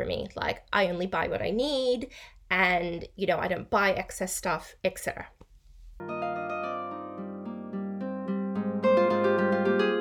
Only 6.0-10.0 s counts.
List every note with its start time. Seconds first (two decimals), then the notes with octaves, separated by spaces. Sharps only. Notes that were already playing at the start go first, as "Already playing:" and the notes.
Already playing: G2 D#3 F4 A#4
6.08 A#3 D#5
6.22 F5
6.36 D4 D#5
6.49 D#5
6.63 C4 D5
6.91 D#4
7.18 G3
7.45 A#3
7.73 G3
8.01 C4
8.28 G3
8.55 G#2
8.83 A#3 C5
8.97 F4
9.10 G#2 F4
9.24 G4
9.38 G3 G4
9.52 F4
9.65 A#3 G4
9.79 G#4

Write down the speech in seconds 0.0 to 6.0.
me. Like, I only buy what I need, and you know, I don't buy excess stuff, etc.